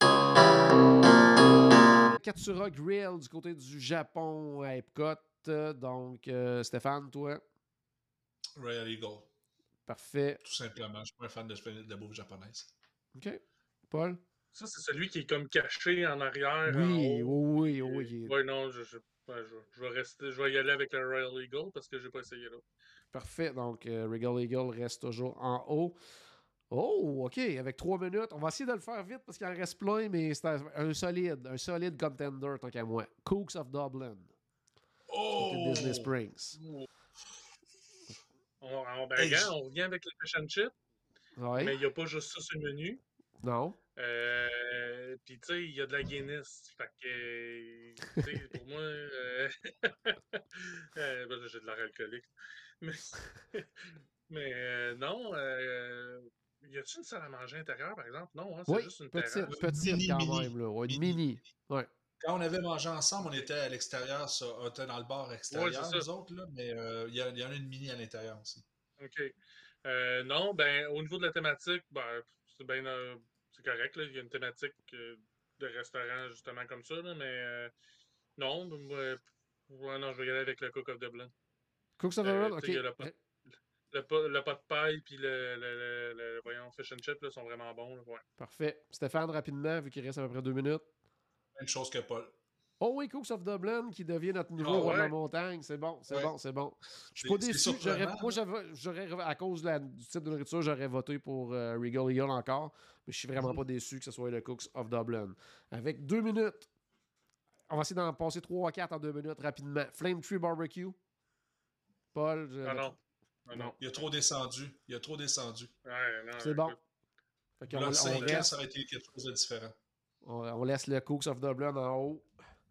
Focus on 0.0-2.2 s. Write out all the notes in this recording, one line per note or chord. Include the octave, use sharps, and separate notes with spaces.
C#2 G#4
C#3 E3 G3
C2
A#2 F3
C2 G#4
A#2 G#3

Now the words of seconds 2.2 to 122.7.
Katsura Grill du côté du Japon à Epcot. Euh, Donc, euh, Stéphane, toi, Royal Eagle, parfait. tout simplement. Je suis pas un fan de, de la bouffe japonaise. OK. Paul? Ça, c'est celui qui est comme caché en arrière. Oui, en haut. oui, oui, oui. non, je, je, je, je vais rester, je vais y aller avec le Royal Eagle parce que j'ai pas essayé l'autre. Parfait. Donc, euh, Regal Eagle reste toujours en haut. Oh, OK. Avec trois minutes. On va essayer de le faire vite parce qu'il en reste plein, mais c'est un, solide. Un solide contender, tant qu'à moi. Cooks of Dublin. Oh! Disney Springs. On, on, ben, Hey, regarde, je- on revient avec le fish and chip, Ouais. mais il n'y a pas juste ça sur le menu. Non. Euh, Puis, tu sais, il y a de la Guinness. Fait que, tu sais, pour moi, euh, euh, ben, j'ai de l'air alcoolique. Mais, mais euh, non, euh, y a-tu une salle à manger intérieure, par exemple? Non, hein, c'est Oui, juste une petite, terrasse. petite Mini, quand mini. même. Là. Ouais, une Mini. mini. Ouais. Quand on avait mangé ensemble, on était à l'extérieur, ça, on était dans le bar extérieur, Ouais, nous autres, là, mais euh, il y, en a une mini à l'intérieur aussi. OK. Euh, non, ben, au niveau de la thématique, ben, c'est bien, euh, c'est correct, là. Il y a une thématique euh, de restaurant, justement, comme ça, là, mais euh, non, ben, moi, ouais, non, je vais y aller avec le Cook of Dublin. Cooks of Dublin, OK. le pot- Le pot, le pot de paille puis le, le, le, le- voyons, fish and chip, là, sont vraiment bons, là, ouais. Parfait. Stéphane, rapidement, vu qu'il reste à peu près deux minutes. Même chose que Paul. Oh oui, Cooks of Dublin qui devient notre nouveau Ah roi de la montagne. C'est bon, c'est Ouais. bon, c'est bon. Je suis pas déçu. J'aurais- Moi, j'aurais, à cause de la- du type de nourriture, j'aurais voté pour euh, Regal Eagle encore. Mais je suis vraiment pas déçu que ce soit le Cooks of Dublin. Avec deux minutes. On va essayer d'en passer trois à quatre en deux minutes rapidement. Flame Tree Barbecue. Paul. je- Ah non. Ah non. Il a trop descendu. Il a trop descendu. Ouais, non, C'est bon. Fait qu'on- Là, on, 5 ans, ça aurait été quelque chose de différent. On- on laisse le Cooks of Dublin en haut.